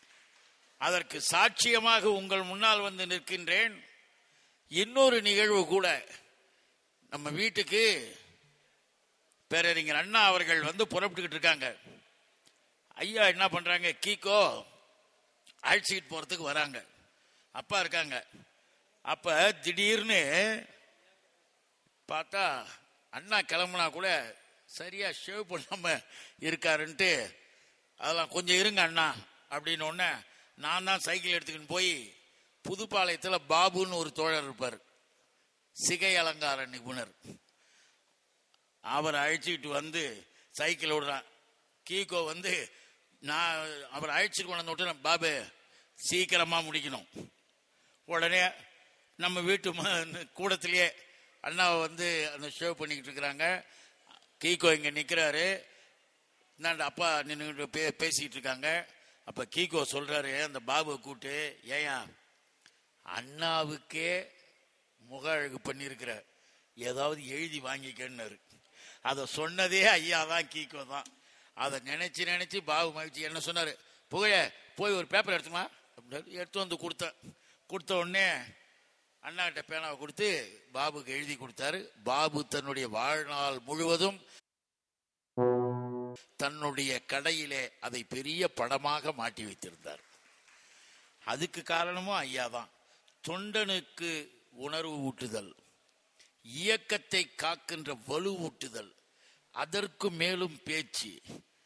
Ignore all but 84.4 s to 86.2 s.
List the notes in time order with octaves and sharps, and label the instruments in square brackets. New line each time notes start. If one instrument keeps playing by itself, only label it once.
[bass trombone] B2